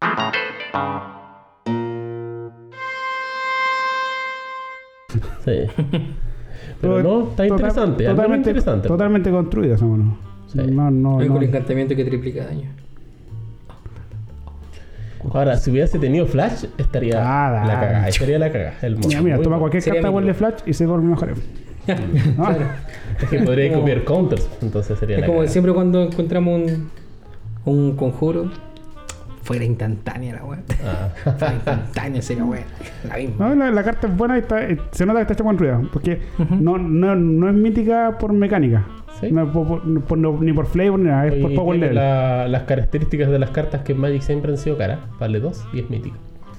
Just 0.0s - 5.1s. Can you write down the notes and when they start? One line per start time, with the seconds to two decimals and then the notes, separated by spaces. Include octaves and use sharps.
0.02 E3 F3 G#3 A3 C4
0.17 A2 C#3 A#5
0.33 A4 B4 C5
0.60 D5
0.74 G2 C#3
1.66 A#2
2.76 C5 C6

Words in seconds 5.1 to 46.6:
Sí. Pero no, está Total- interesante. Totalmente, interesante. totalmente construido esa mano. Sí. No, no, con encantamiento que triplica daño. Ahora, si hubiese tenido Flash, estaría Ah, la da. cagada. Estaría la cagada. Mira, toma cualquier carta club. flash y se vuelve mejor. Es que podría Como- copiar counters, entonces sería Es la como siempre cuando encontramos un, un conjuro, fuera instantánea la weá. Ah. Fuera instantánea sería weá. La misma. No, la, la carta es buena y está, eh, se nota que está hecha con ruido. Porque no, no, no es mítica por mecánica. Sí. No es por- por- por- no- ni por flavor ni nada, es por power level. la- las características de las cartas que en Magic siempre han sido caras. Vale 2 y es mítico.